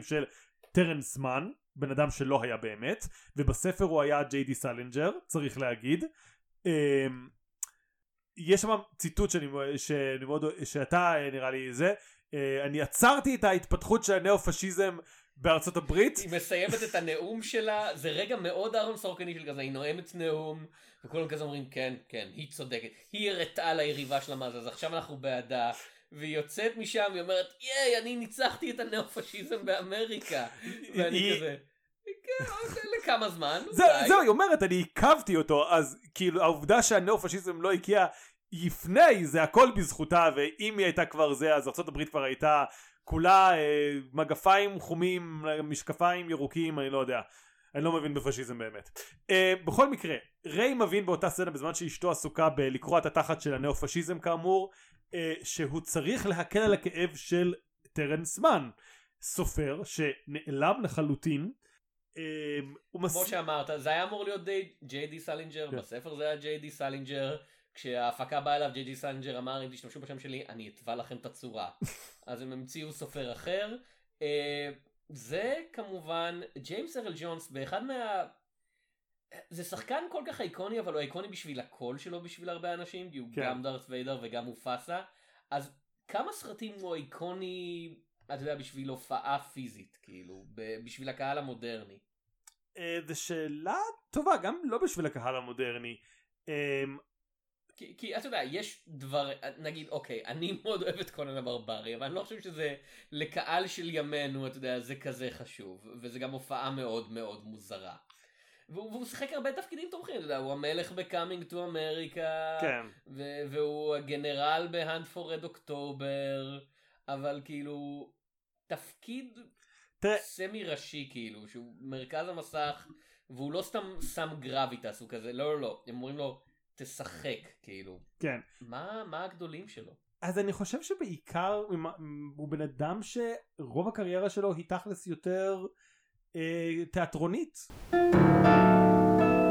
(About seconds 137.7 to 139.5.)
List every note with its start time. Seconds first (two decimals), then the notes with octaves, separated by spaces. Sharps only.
137.93 F4
138.12 F#1 D2 A2 B3
138.44 D#4 F#4 A4 E5 F5 D6
139.18 B3 E5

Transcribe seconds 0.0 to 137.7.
של טרנס מן בן אדם שלא היה באמת ובספר הוא היה ג'יי די סלינג'ר צריך להגיד. אמ, יש שם ציטוט שאני, שאני מאוד, שאתה נראה לי זה אה, אני עצרתי את ההתפתחות של הנאו-פשיזם בארצות הברית. היא מסיימת את הנאום שלה, זה רגע מאוד אהרון סורקני של כזה, היא נואמת נאום, וכולם כזה אומרים כן, כן, היא צודקת, היא הראתה ליריבה שלה מה זה, אז עכשיו אנחנו בעדה. והיא יוצאת משם, היא אומרת, ייי, אני ניצחתי את הנאו-פשיזם באמריקה. ואני כזה... כן, אוקיי, לכמה זמן, זהו, היא אומרת, אני עיכבתי אותו, אז כאילו העובדה שהנאו-פשיזם לא הגיע לפני זה הכל בזכותה ואם היא הייתה כבר זה אז ארה"ב כבר הייתה כולה אה, מגפיים חומים משקפיים ירוקים אני לא יודע אני לא מבין בפשיזם באמת. אה, בכל מקרה ריי מבין באותה סצנה בזמן שאשתו עסוקה בלקרוע את התחת של הנאו פשיזם כאמור אה, שהוא צריך להקל על הכאב של טרנס מן סופר שנעלם לחלוטין. אה, כמו מס... שאמרת זה היה אמור להיות די ג'יי די סלינג'ר כן. בספר זה היה ג'יי די סלינג'ר כשההפקה באה אליו, ג'יי די סלינג'ר אמר אם תשתמשו בשם שלי אני אתבע לכם את הצורה. אז הם המציאו סופר אחר. אה, זה כמובן ג'יימס ארל ג'ונס באחד מה... זה שחקן כל כך איקוני אבל הוא איקוני בשביל הקול שלו בשביל הרבה אנשים כי הוא כן. גם דארת ויידר וגם מופאסה אז כמה סרטים הוא איקוני אתה יודע בשביל הופעה פיזית כאילו בשביל הקהל המודרני. אה, זו שאלה טובה גם לא בשביל הקהל המודרני. אמ, כי, כי אתה יודע, יש דבר, נגיד, אוקיי, אני מאוד אוהב את קונן הברברי, אבל אני לא חושב שזה לקהל של ימינו, אתה יודע, זה כזה חשוב, וזה גם הופעה מאוד מאוד מוזרה. והוא, והוא שיחק הרבה תפקידים תומכים, אתה יודע, הוא המלך ב Coming to America, כן. והוא הגנרל ב Hunt for Red October, אבל כאילו, תפקיד תראה... סמי ראשי כאילו, שהוא מרכז המסך, והוא לא סתם שם גרביטס, הוא כזה, לא לא לא, הם אומרים לו, תשחק כאילו. כן. מה, מה הגדולים שלו? אז אני חושב שבעיקר הוא בן אדם שרוב הקריירה שלו היא תכלס יותר אה, תיאטרונית